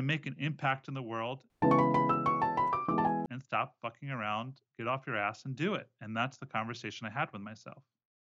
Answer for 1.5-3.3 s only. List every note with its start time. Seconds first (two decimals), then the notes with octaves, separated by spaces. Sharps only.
1.62 C#3 E3 G#3 B3 A5
1.71 C#6
1.78 B5
1.94 B5
2.09 E6
2.26 C#6
2.42 A5
2.57 B5
2.73 D6
2.88 E3 G#3 B3 D6
2.98 A5
3.05 G#5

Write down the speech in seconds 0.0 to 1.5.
make an impact in the world